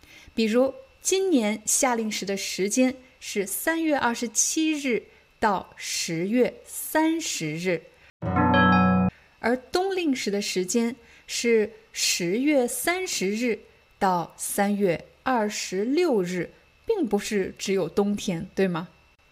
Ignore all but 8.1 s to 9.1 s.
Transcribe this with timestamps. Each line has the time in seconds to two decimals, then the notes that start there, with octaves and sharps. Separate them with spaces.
8.22 E1 F#2
8.36 B1 B3 D4
8.54 B4 C#5 E6 F#6
8.72 G#5